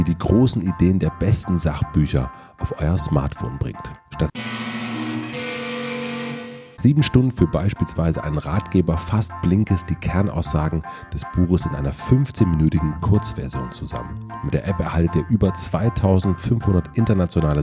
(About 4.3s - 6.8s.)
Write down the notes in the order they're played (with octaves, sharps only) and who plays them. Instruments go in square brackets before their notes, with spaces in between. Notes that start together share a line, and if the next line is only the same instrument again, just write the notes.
[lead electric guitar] A#2 B3 [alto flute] A3
[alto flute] D#4
[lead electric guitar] C#3 A#3 [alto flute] B4